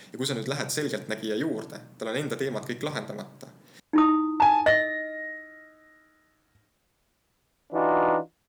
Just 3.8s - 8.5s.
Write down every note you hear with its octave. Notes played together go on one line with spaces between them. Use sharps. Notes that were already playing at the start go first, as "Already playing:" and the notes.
D#4 E4 D#6
G#5 A5
D#5 A#6
E3 D4 D#4 F4 F#4